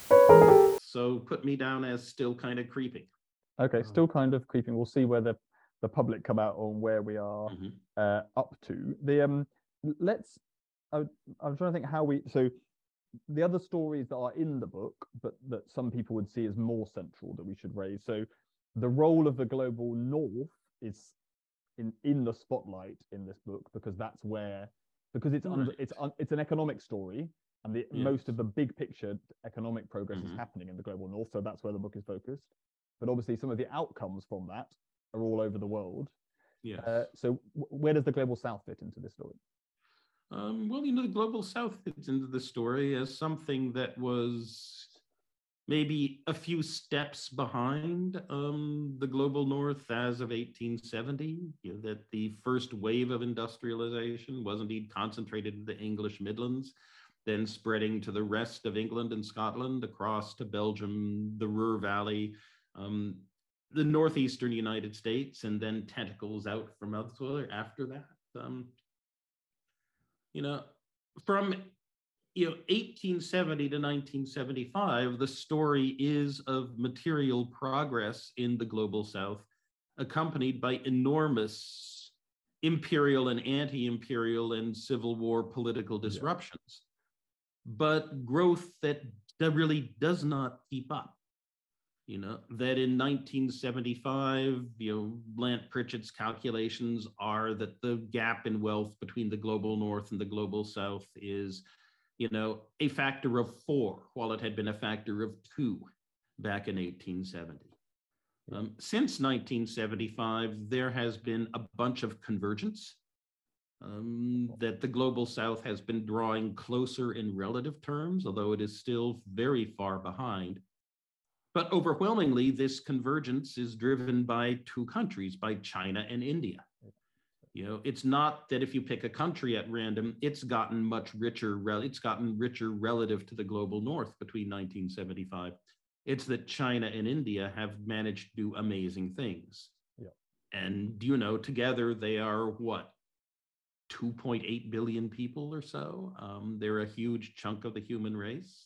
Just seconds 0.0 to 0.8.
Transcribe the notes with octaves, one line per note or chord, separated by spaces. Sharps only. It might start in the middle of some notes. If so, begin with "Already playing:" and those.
B4 C#5
E3 G#3 G#4 A#4
G#4
G4 A4